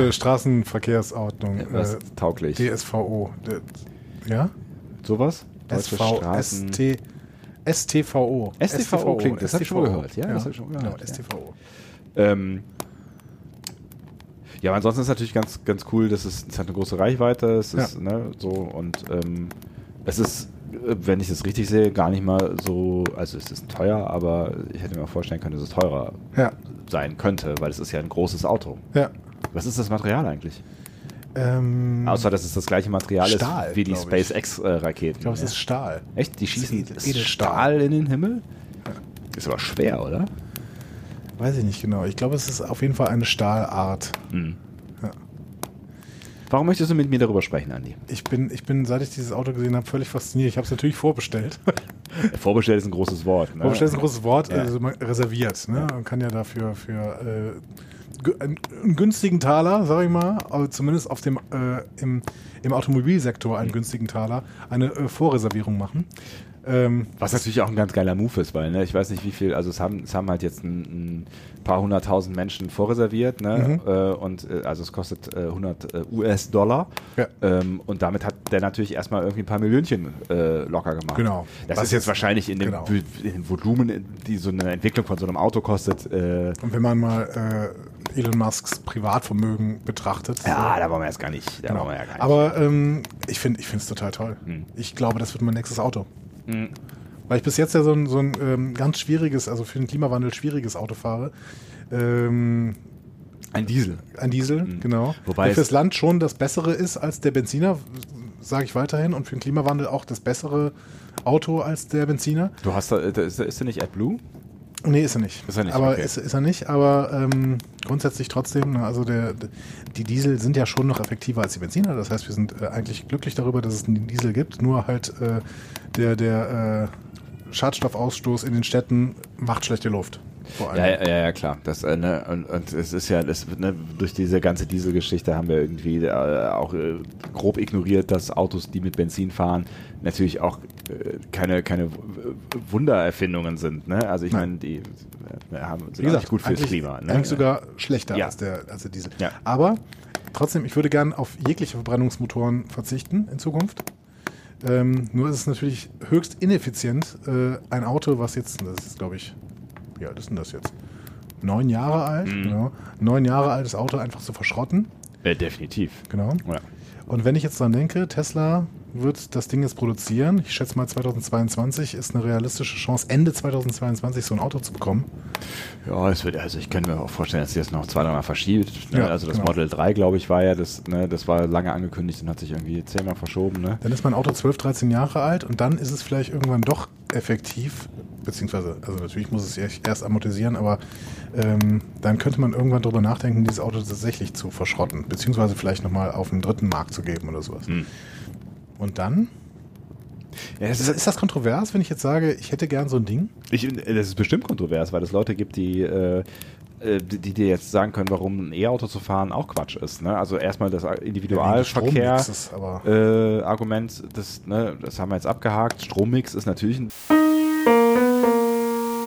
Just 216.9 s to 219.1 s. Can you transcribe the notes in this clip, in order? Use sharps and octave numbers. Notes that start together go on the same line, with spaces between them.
D#4
A#3
B3
A#3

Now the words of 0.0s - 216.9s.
dem Straßenverkehrsordnung. was Äh, tauglich? DSVO. Ja? Sowas? Deutsche SV, Straßen. ST, STVO. STVO klingt, das hab ich schon gehört, ja, das hab ich schon gehört, Genau. STVO. Ähm, ja, aber ansonsten ist natürlich ganz, ganz cool, dass es, es hat eine große Reichweite, es ist, Ja. ne, so und ähm, es ist, äh, wenn ich es richtig sehe, gar nicht mal so, also es ist teuer, aber ich hätte mir auch vorstellen können, dass es teurer Ja, sein könnte, weil es ist ja ein großes Auto. ja. Was ist das Material eigentlich? Ähm, Außer, dass es das gleiche Material Stahl, ist wie die. SpaceX-Raketen. ich glaube, es ist Stahl. Echt? Die schießen das Edelstahl. Stahl in den Himmel? Ist aber schwer, oder? Weiß ich nicht genau. Ich glaube, es ist auf jeden Fall eine Stahlart. Hm. Warum möchtest du mit mir darüber sprechen, Andi? Ich bin, ich bin, seit ich dieses Auto gesehen habe, völlig fasziniert. Ich habe es natürlich vorbestellt. Vorbestellt ist ein großes Wort. Ne? Vorbestellt ist ein großes Wort, Ja. also man reserviert. Ne? Man kann ja dafür für äh, einen, günstigen Taler, sag ich mal, zumindest auf dem äh, im, im Automobilsektor einen günstigen Taler, eine äh, Vorreservierung machen. Ähm, Was natürlich auch ein ganz geiler Move ist, weil ne, ich weiß nicht wie viel, also es haben, es haben halt jetzt ein, ein paar hunderttausend Menschen vorreserviert, ne? Mhm. Äh, und äh, also es kostet äh, 100 äh, US-Dollar. Ja. Ähm, und damit hat der natürlich erstmal irgendwie ein paar Millionchen äh, locker gemacht. Genau. Das Was ist jetzt wahrscheinlich in dem, genau. In dem Volumen, die so eine Entwicklung von so einem Auto kostet. Äh, und wenn man mal Elon Musks Privatvermögen betrachtet. ja, da wollen wir jetzt gar nicht. Da Genau. wir ja gar nicht. Aber ähm, ich finde ich finde es total toll. Hm. Ich glaube, das wird mein nächstes Auto. Mhm. Weil ich bis jetzt ja so ein, so ein ähm, ganz schwieriges, also für den Klimawandel schwieriges Auto fahre. Ähm, Ein Diesel. ein Diesel, Mhm. genau. Wobei der fürs Land schon das Bessere ist als der Benziner, sage ich weiterhin. Und für den Klimawandel auch das bessere Auto als der Benziner. Du hast da, ist, ist der nicht AdBlue? Nee, ist er nicht. Ist er nicht, aber okay. ist, ist er nicht, aber ähm, grundsätzlich trotzdem, ne, also der, die Diesel sind ja schon noch effektiver als die Benziner. Das heißt, wir sind äh, eigentlich glücklich darüber, dass es einen Diesel gibt. Nur halt äh, der, der äh, Schadstoffausstoß in den Städten macht schlechte Luft. Vor allem. Ja, ja, ja, klar. Das, äh, ne, und, und es ist ja, das, ne, durch diese ganze Dieselgeschichte haben wir irgendwie äh, auch äh, grob ignoriert, dass Autos, die mit Benzin fahren, natürlich auch keine, keine W- Wundererfindungen sind. Ne? Also ich meine, die äh, haben, sind Wie gesagt, gut fürs Klima. Ne? eigentlich sogar schlechter Ja. als, der, als der Diesel. Ja. Aber trotzdem, ich würde gern auf jegliche Verbrennungsmotoren verzichten in Zukunft. Ähm, nur ist es natürlich höchst ineffizient, äh, ein Auto, was jetzt, das ist glaube ich, wie alt ist denn das jetzt? Neun Jahre alt, Mhm. genau. Neun Jahre altes Auto einfach zu verschrotten, Äh, definitiv. genau. Ja. Und wenn ich jetzt dran denke, Tesla wird das Ding jetzt produzieren. Ich schätze mal 2022 ist eine realistische Chance, Ende 2022 so ein Auto zu bekommen. Ja, es wird, also ich könnte mir auch vorstellen, dass sie das noch zwei, dreimal verschiebt. Ne? Ja, also das genau. Model 3, glaube ich, war ja das, ne, das war lange angekündigt und hat sich irgendwie zehnmal verschoben, ne? Dann ist mein Auto 12, 13 Jahre alt und dann ist es vielleicht irgendwann doch effektiv, beziehungsweise, also natürlich muss es sich erst amortisieren, aber ähm, dann könnte man irgendwann drüber nachdenken, dieses Auto tatsächlich zu verschrotten, beziehungsweise vielleicht nochmal auf einen dritten Markt zu geben oder sowas. Hm. Und dann? Ja, Ist, ist das kontrovers, wenn ich jetzt sage, ich hätte gern so ein Ding? Ich, das ist bestimmt kontrovers, weil es Leute gibt, die, äh, äh, die, dir jetzt sagen können, warum ein E-Auto zu fahren auch Quatsch ist. Ne? Also erstmal das Individualverkehr. Strommix ist aber Äh, das, ne, das haben wir jetzt abgehakt. Strommix ist natürlich ein